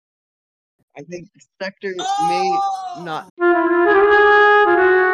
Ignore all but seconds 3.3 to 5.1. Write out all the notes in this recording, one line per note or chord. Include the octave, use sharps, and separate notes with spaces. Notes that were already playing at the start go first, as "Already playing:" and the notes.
F4
E4
F4
G#4
G4
G#4
F4
F#4